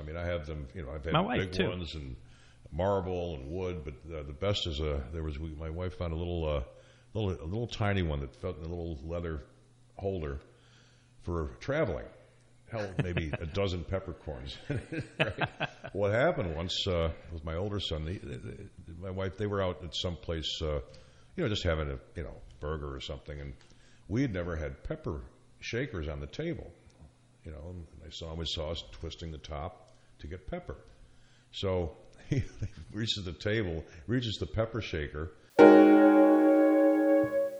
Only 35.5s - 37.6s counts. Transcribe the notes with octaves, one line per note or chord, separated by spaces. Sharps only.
G#3 D#4 F#4 G#4 A#4 C#5 G5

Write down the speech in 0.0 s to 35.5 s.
I mean, I have them. You know, I've had My big too. ones and marble and wood, but uh, the best is a. There was we, my wife found a little, uh, little, a little tiny one that felt in a little leather holder for traveling. Hell, maybe a dozen peppercorns. right? What happened once uh, with my older son? The, the, my wife, they were out at some place, uh, you know, just having a you know burger or something, and we had never had pepper shakers on the table. You know, and my son always saw us twisting the top to get pepper. So he reaches the table, reaches the pepper shaker,